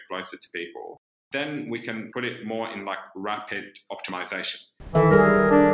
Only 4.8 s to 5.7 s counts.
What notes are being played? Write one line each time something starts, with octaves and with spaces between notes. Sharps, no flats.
D#3 E3 A4 E5
G3 G#4 A#4
D4